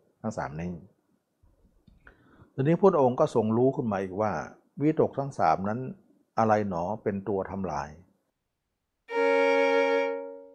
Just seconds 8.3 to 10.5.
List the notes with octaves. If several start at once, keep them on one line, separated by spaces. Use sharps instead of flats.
C#4 A#4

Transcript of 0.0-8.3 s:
ทั้งสามนี้ทีนี้พระองค์ก็ทรงรู้ขึ้นมาอีกว่าวิตกทั้งสามนั้นอะไรหนอเป็นตัวทำลาย